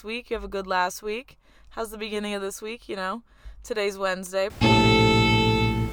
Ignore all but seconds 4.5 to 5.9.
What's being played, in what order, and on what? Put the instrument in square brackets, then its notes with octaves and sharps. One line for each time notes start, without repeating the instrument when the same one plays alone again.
[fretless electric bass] A#1 A2 C3 [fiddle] A4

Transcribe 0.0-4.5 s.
week? You have a good last week? How's the beginning of this week, you know? Today's Wednesday,